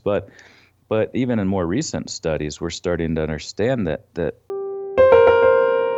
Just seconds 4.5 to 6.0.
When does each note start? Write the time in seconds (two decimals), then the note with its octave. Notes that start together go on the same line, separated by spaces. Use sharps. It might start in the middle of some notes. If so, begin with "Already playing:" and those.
Already playing: G4
4.98 C5
5.12 A#4
5.27 A#4
5.42 C5